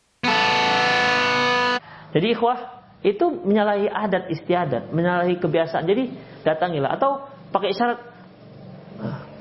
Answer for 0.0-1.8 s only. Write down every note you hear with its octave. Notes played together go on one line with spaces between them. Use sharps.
B3 A4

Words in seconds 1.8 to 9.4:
Jadi ikhwah itu menyalahi adat istiadat, menyalahi kebiasaan. Jadi datangilah atau pakai isyarat.